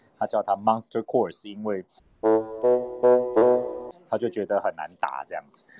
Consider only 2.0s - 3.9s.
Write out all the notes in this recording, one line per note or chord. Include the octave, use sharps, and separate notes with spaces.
A2
B2
B2
A2
B2